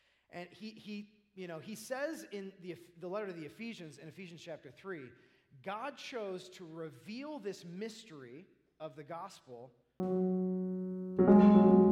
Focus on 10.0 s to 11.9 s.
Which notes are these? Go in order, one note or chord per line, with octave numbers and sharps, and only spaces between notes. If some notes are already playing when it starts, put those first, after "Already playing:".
Already playing: F#3
F#3
G#3
F#3
F#3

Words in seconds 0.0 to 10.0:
And he, he, you know, he says in the, the letter to the Ephesians, in Ephesians chapter 3, God chose to reveal this mystery of the gospel